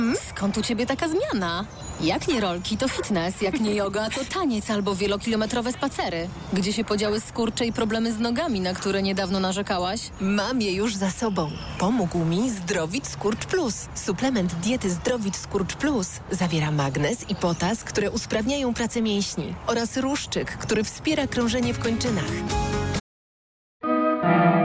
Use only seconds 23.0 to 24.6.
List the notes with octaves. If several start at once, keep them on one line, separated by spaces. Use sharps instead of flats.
B3 D#4
E3 F3 G3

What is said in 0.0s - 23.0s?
skąd u ciebie taka zmiana? Jak nie rolki, to fitness, jak nie yoga, to taniec albo wielokilometrowe spacery. Gdzie się podziały skurcze i problemy z nogami, na które niedawno narzekałaś? Mam je już za sobą. Pomógł mi Zdrowit Skurcz Plus. Suplement diety Zdrowit Skurcz Plus zawiera magnez i potas, które usprawniają pracę mięśni oraz ruszczyk, który wspiera krążenie w kończynach.